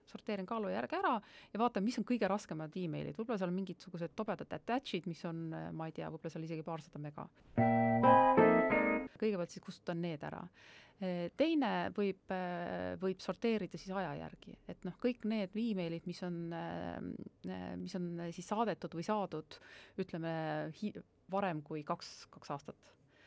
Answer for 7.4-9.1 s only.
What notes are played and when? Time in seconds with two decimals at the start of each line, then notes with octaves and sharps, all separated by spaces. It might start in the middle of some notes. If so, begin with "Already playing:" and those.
7.58 A#2 E5 G5
8.03 C4 D#5 G#5 B5
8.37 F3 A#3 D#4 A4 E5
8.70 G#3 A#3 D#4 D5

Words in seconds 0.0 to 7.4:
sorteerin kaalu järgi ära ja vaatan, mis on kõige raskemad emailid, võib-olla seal on mingisugused tobedad attach'id, mis on, ma ei tea, võib-olla seal isegi paarsada mega.